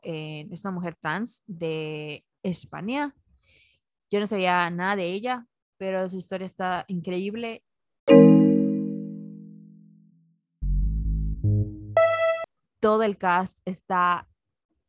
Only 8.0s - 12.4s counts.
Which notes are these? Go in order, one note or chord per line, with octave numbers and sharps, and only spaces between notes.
E3 G#3 C4 D#4 A#4 C#5
F#1
G#1
G#1
G#2
E5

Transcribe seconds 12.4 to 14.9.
Todo el cast está